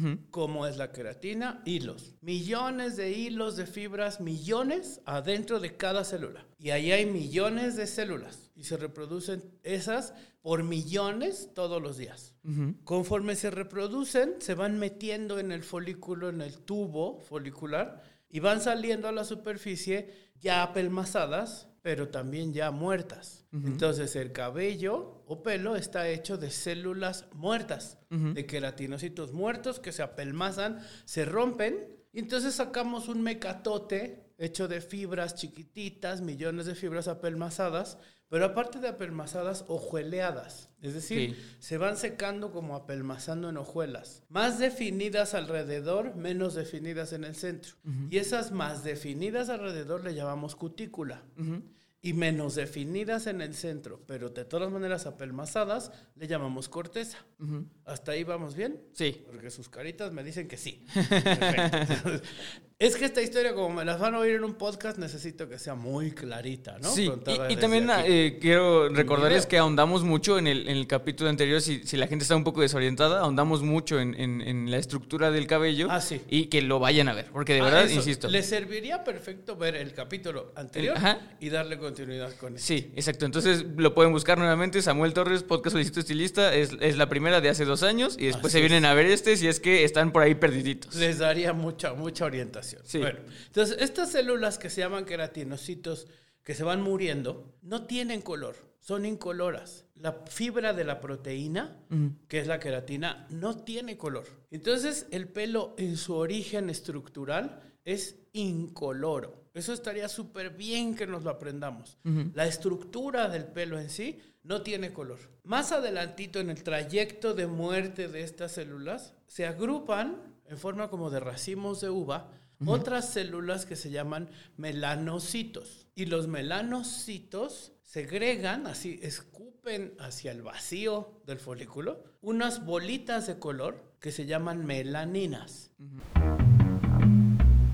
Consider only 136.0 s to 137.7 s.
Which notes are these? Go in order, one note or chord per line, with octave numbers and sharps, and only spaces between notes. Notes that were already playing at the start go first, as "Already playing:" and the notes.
D#2
G#2 B2
F#2
E1
A#2 G#3
B1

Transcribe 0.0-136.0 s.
¿Cómo es la queratina? Hilos. Millones de hilos de fibras, millones adentro de cada célula. Y ahí hay millones de células. Y se reproducen esas por millones todos los días. Conforme se reproducen, se van metiendo en el folículo, en el tubo folicular, y van saliendo a la superficie ya apelmazadas, pero también ya muertas. Entonces el cabello o pelo está hecho de células muertas, de queratinocitos muertos que se apelmazan, se rompen, y entonces sacamos un mecatote hecho de fibras chiquititas, millones de fibras apelmazadas, pero aparte de apelmazadas, ojueleadas. Es decir, Sí. se van secando como apelmazando en hojuelas. Más definidas alrededor, menos definidas en el centro. Y esas más definidas alrededor le llamamos cutícula. Y menos definidas en el centro, pero de todas maneras apelmazadas, le llamamos corteza. ¿Hasta ahí vamos bien? Sí. Porque sus caritas me dicen que sí. Perfecto. Es que esta historia, como me las van a oír en un podcast, necesito que sea muy clarita, ¿no? Sí, y- también eh, quiero recordarles que ahondamos mucho en el, en el capítulo anterior, si, si la gente está un poco desorientada, ahondamos mucho en, en- en la estructura del cabello Ah, sí. y que lo vayan a ver, porque de Ah, verdad, eso, insisto. Le serviría perfecto ver el capítulo anterior Ajá. y darle continuidad con eso. Sí, exacto. Entonces lo pueden buscar nuevamente. Samuel Torres, podcast Solicito Estilista, es, es la primera de hace dos años y después Así se vienen a ver este si es que están por ahí perdiditos. Les daría mucha, mucha orientación. Sí. Bueno, entonces, estas células que se llaman queratinocitos, que se van muriendo, no tienen color, son incoloras. La fibra de la proteína, que es la queratina, no tiene color. Entonces, el pelo en su origen estructural es incoloro. Eso estaría súper bien que nos lo aprendamos. La estructura del pelo en sí no tiene color. Más adelantito en el trayecto de muerte de estas células, se agrupan en forma como de racimos de uva otras células que se llaman melanocitos. Y los melanocitos segregan, así escupen hacia el vacío del folículo, unas bolitas de color que se llaman melaninas.